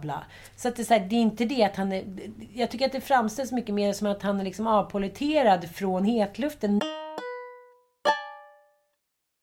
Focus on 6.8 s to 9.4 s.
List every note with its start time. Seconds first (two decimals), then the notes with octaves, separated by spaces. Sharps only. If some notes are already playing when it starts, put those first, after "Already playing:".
6.81 D#4
7.18 B4
8.05 D5 G#5 A5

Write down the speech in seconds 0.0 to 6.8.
bla. Så att det är, så här, det är inte det att han är... Jag tycker att det framställs mycket mer som att han är liksom avpoliterad från hetluften.